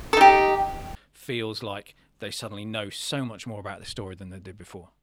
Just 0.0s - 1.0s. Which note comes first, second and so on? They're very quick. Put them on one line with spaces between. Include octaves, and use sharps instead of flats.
A4 D#4 G4